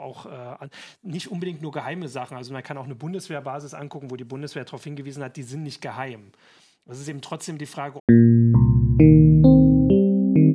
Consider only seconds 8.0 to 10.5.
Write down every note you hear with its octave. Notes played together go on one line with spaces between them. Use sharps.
A#2
C2
D#3
C4
G3
D#3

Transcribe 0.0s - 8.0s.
auch äh, nicht unbedingt nur geheime Sachen. Also man kann auch eine Bundeswehrbasis angucken, wo die Bundeswehr darauf hingewiesen hat, die sind nicht geheim. Das ist eben trotzdem die Frage,